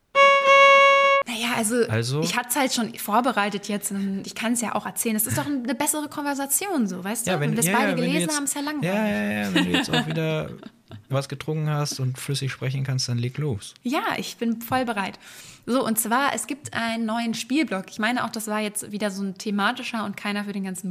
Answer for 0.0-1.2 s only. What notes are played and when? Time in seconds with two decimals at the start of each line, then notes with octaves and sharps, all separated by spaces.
0.16 C#5
0.45 C#5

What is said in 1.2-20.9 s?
Naja, also, also ich hatte es halt schon vorbereitet jetzt und ich kann es ja auch erzählen. Es ist doch eine bessere Konversation so, weißt ja, du? Wenn, wenn wir es ja, beide gelesen jetzt, haben, ist ja langweilig. Ja, ja, ja, wenn du jetzt auch wieder was getrunken hast und flüssig sprechen kannst, dann leg los. Ja, ich bin voll bereit. So, und zwar, es gibt einen neuen Spielblock. Ich meine auch, das war jetzt wieder so ein thematischer und keiner für den ganzen